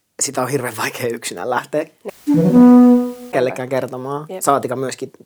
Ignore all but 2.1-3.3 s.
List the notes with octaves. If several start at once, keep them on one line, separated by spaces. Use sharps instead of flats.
D4
E3
F#3
B3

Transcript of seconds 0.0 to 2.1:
sitä on hirveän vaikea yksinään lähteä Näinpä.